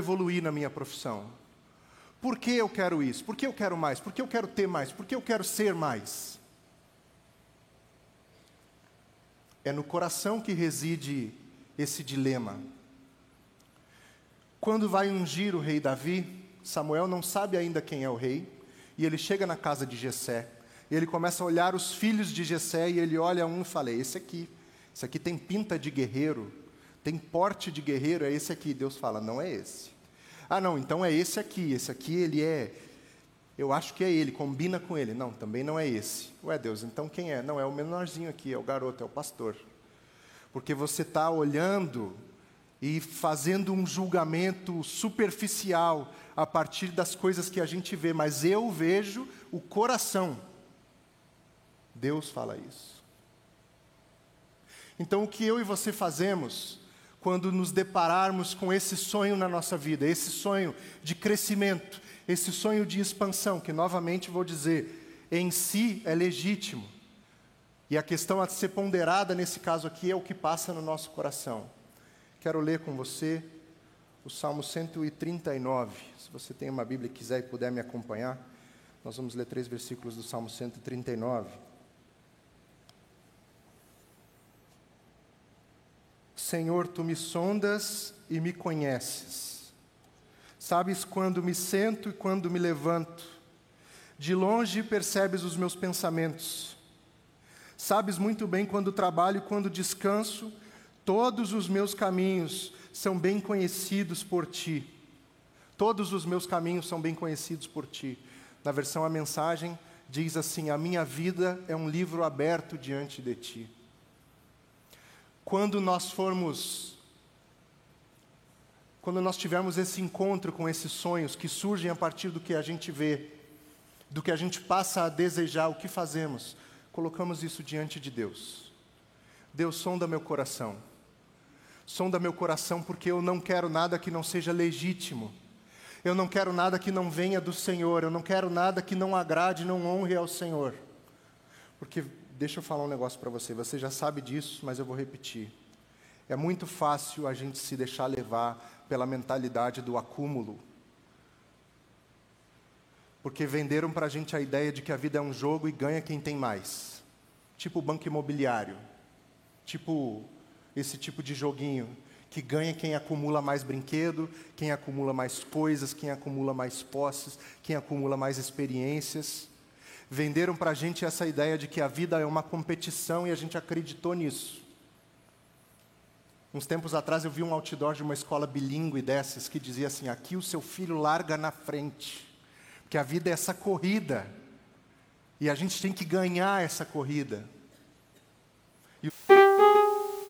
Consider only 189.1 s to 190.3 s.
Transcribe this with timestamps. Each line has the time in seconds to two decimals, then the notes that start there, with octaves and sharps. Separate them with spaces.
189.29 G4
189.59 G#4